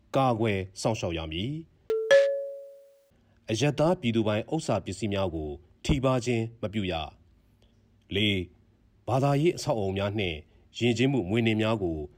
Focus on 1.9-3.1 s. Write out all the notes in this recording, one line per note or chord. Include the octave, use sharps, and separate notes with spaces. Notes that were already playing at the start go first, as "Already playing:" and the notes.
Already playing: A4
C#5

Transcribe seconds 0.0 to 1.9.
ကာကွယ်စောင့်ရှောက်ရမည်။